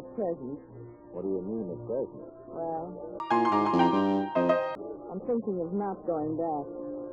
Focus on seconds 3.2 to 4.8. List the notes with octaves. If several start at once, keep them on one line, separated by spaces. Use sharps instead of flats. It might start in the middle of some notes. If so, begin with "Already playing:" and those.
Already playing: A#5 D6
A#2 G#5 C6
C6
G#2 A#5 D6
G#5 C6
F2
G5 A#5
G2
F2 C5 D#5
C5 D#5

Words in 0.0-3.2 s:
At present. What do you mean at present? Well,